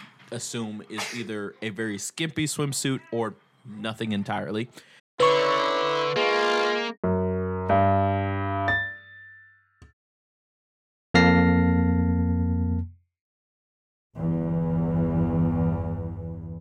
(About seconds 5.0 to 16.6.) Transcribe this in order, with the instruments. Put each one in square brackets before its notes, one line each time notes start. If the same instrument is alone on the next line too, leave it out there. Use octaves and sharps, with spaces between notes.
[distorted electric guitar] D3 [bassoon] C#4 [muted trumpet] E4 [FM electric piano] B4 C#6
[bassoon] G#3 [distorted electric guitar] A#3 [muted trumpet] F4
[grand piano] F#2
G2
A6
[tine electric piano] F2 A#3 A5 F6 A#6 C7
[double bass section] G1 E2 E3